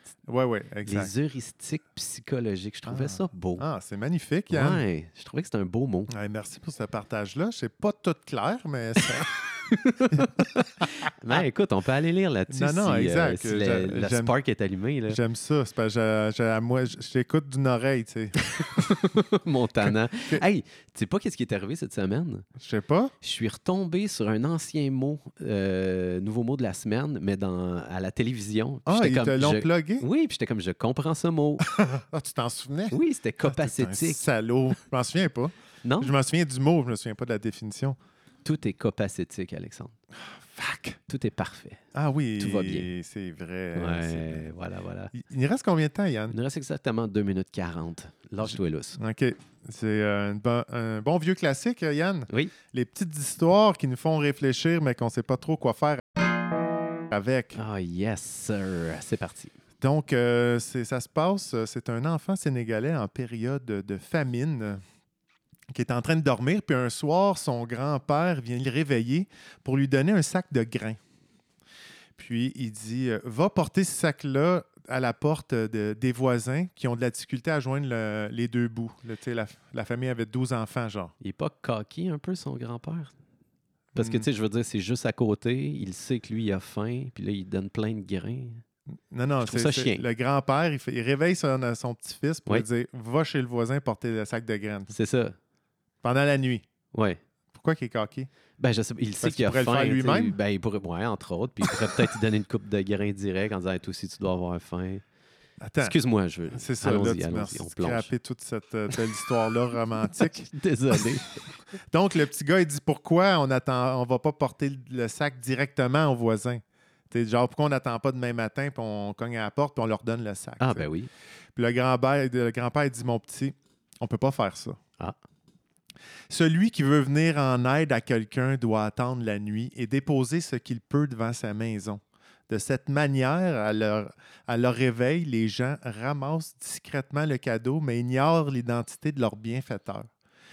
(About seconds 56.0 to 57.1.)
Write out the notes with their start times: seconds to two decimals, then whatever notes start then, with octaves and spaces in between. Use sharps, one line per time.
56.16 F3 A#3 D#4 F4 G#4 D5
56.51 E3 D#5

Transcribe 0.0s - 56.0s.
Ouais, ouais, exact. les heuristiques psychologiques, je trouvais Ah. ça beau. Ah, c'est magnifique, Yann. ouais, je trouvais que c'était un beau mot. Ouais, merci pour ce partage-là. C'est pas tout clair, mais ça... Mais écoute, on peut aller lire là-dessus Non, non, si, euh, exact. si j'aime- spark est allumé. Là. j'aime ça. C'est parce que moi, je je t'écoute d'une oreille, tu sais. Montana. Hey, tu sais pas qu'est-ce qui est arrivé cette semaine? Je sais pas. Je suis retombé sur un ancien mot, euh, nouveau mot de la semaine, mais dans, à la télévision. Ah, ils comme, te l'ont je- plugué? Oui, puis j'étais comme, je comprends ce mot. Ah, tu t'en souvenais? Oui, c'était Ah, un copacétique. salaud. Je m'en souviens pas. Non? Je m'en souviens du mot, je me souviens pas de la définition. Tout est copacétique, Alexandre. Fuck! Tout est parfait. Ah oui, Tout va bien. C'est vrai. Ouais, voilà, voilà. Il, il reste combien de temps, Yann? Il nous reste exactement 2 minutes 40. Lâche-toi lousse. OK. C'est euh, un, bon, un bon vieux classique, euh, Yann. Oui. Les petites histoires qui nous font réfléchir, mais qu'on ne sait pas trop quoi faire